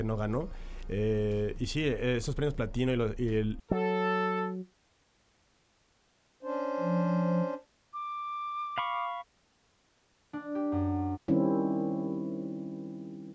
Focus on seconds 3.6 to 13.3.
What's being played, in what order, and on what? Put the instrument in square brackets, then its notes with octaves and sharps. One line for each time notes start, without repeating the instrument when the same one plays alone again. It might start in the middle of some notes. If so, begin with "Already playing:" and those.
[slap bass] F#3 [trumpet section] A4
[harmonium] C#4 D4 C5
[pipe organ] F3
[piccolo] D6
[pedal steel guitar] F5 B5 C#6
[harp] D4
G4
F#2
[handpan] D#3 G3 C4 C#4 E4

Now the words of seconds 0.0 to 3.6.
no ganó. Eh, y sí, esos premios platino y,